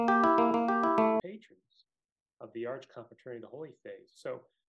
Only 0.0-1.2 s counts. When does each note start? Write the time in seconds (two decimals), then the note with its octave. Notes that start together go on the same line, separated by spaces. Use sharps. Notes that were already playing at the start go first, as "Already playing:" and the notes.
Already playing: A#3
0.08 G4
0.24 E4
0.38 A#3
0.54 A#3
0.68 G4
0.83 E4
0.98 A3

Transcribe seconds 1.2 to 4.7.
patrons of the Arch Confraternity of the Holy Face. So